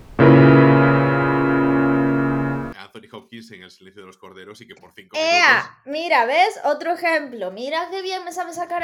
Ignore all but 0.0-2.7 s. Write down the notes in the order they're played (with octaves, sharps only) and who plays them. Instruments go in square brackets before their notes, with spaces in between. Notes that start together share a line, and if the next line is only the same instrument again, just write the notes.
[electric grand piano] A#2 C#3 E4 A#4 B4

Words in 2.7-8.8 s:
Anthony Hopkins en El silencio de los corderos y que por cinco ¡Ea! Mira, ¿ves? Otro ejemplo. Mira qué bien me sabe sacar